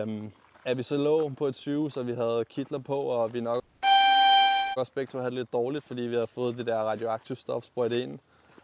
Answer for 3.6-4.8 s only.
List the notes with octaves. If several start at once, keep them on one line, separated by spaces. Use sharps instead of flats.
G5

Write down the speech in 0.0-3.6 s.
Øhm, at vi så lå på et sygehus, og vi havde kitler på, og vi nok